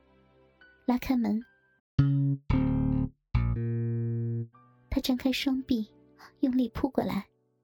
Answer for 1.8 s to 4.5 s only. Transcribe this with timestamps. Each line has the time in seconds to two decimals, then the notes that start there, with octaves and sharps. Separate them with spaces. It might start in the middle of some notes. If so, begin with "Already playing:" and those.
1.98 C#3
2.49 D1 C4
3.34 A#1
3.56 A#2